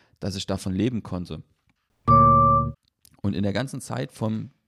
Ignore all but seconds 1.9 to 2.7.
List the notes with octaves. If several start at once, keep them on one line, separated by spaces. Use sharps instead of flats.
D2 A#2 C#5 D6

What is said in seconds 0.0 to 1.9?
dass ich davon leben konnte.